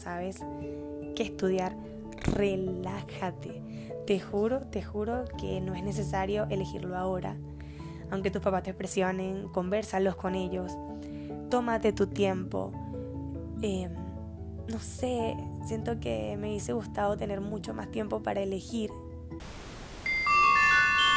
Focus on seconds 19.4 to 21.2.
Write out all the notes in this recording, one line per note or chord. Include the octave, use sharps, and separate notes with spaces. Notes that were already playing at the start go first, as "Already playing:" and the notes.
C7
D6
C#6
A6
F#6
G7